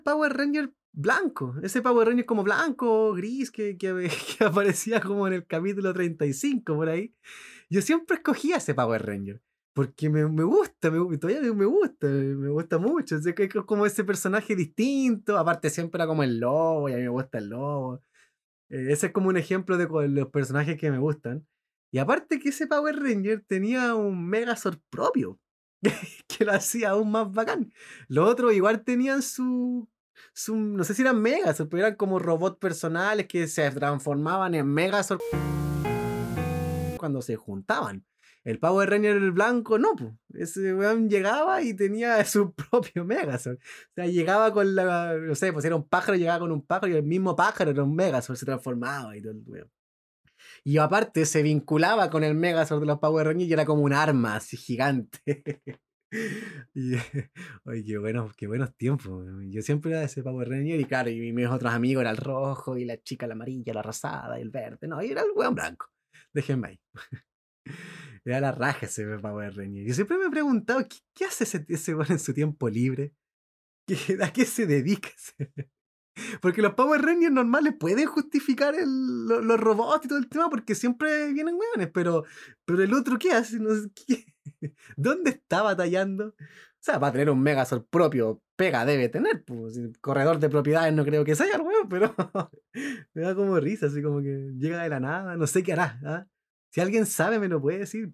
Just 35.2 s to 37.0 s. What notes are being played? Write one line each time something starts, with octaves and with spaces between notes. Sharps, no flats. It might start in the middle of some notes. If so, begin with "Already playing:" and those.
Already playing: A#4
D2 D3 F3
B1 A#2 F3 G#4
F2 D#3 B3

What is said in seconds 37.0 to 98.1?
cuando se juntaban. El Power Ranger blanco no, pues. Ese weón llegaba y tenía su propio Megazord. O sea, llegaba con la. No sé, pues era un pájaro, llegaba con un pájaro y el mismo pájaro era un Megazord, se transformaba y todo el weón. Y aparte se vinculaba con el Megazord de los Power Rangers y era como un arma gigante. y, oye, qué buenos, qué buenos tiempos. Yo siempre era ese Power Ranger y claro, y mis otros amigos era el rojo y la chica la amarilla, la rosada y el verde. No, y era el weón blanco. Déjenme ahí. Era la raja ese Power Ranger. Yo siempre me he preguntado, ¿qué, hace ese, ese weón en su tiempo libre? ¿A qué se dedica? Porque los Power Rangers normales pueden justificar los robots y todo el tema porque siempre vienen hueones, pero, pero el otro, ¿qué hace? ¿Dónde está batallando? O sea, va a tener un Megazord propio, pega debe tener. Pues, corredor de propiedades no creo que sea el huevo, pero me da como risa, así como que llega de la nada, no sé qué hará. ¿ah? Si alguien sabe, me lo puede decir.